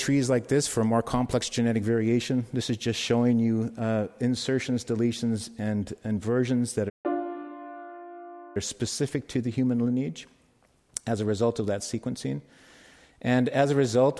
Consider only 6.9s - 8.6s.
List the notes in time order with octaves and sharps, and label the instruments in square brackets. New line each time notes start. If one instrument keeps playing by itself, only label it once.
[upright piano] D4 F4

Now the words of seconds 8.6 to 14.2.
are specific to the human lineage as a result of that sequencing. And as a result,